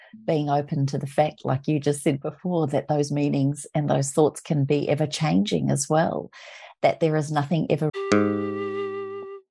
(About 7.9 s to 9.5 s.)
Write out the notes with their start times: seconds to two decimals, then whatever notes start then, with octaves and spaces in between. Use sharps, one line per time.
7.94 G4
8.12 G#2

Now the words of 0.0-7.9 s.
being open to the fact, like you just said before, that those meanings and those thoughts can be ever changing as well. That there is nothing ever